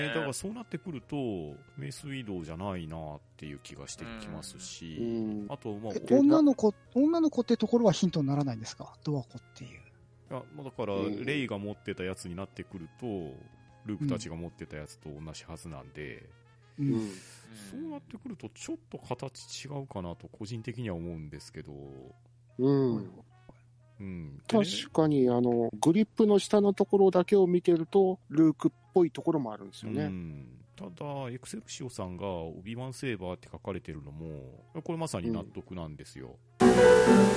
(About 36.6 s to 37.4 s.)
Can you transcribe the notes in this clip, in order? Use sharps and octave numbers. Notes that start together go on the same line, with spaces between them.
B1 F#4
B4
A4
B2 G3 A4